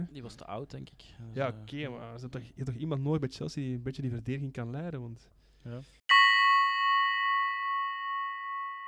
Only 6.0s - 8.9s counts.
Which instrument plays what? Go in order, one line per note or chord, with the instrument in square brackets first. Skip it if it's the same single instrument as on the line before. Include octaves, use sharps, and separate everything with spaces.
[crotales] C#6 A#6 B6 F#7